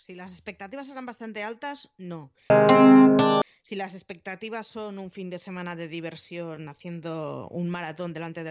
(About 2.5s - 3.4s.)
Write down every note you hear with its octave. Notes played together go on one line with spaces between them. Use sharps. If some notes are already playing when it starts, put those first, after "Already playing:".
Already playing: C3 D#3 G#3
C4
D4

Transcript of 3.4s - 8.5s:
Si las expectativas son un fin de semana de diversión haciendo un maratón delante de